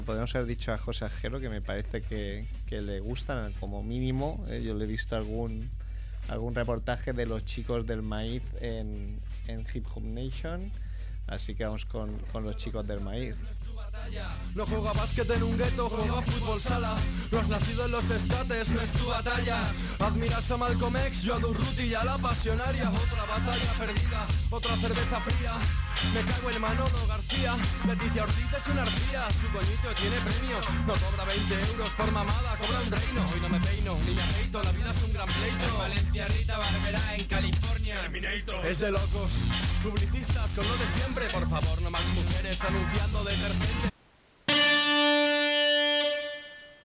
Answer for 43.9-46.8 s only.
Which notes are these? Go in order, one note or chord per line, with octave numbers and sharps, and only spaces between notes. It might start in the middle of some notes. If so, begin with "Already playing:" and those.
D4 D5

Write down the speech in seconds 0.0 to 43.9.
podemos haber dicho a José Ajero que me parece que, que le gustan como mínimo. eh, yo le he visto algún, algún reportaje de los chicos del maíz en, en Hip Hop Nation. Así que vamos con, con los chicos del maíz. No juega básquet en un gueto, juega fútbol sala. No has nacido en los estates, no es tu batalla. Admiras a Malcolm X, yo a Durruti y a la pasionaria. Otra batalla perdida, otra cerveza fría. Me cago en Manolo García. Leticia Ortiz es una arpía, su coñito tiene premio. No cobra 20 euros por mamada, cobra un reino. Hoy no me peino, ni me afeito, la vida es un gran pleito. En Valencia, Rita Barberá, en California. Es de locos, publicistas con lo de siempre. Por favor, no más mujeres anunciando detergentes.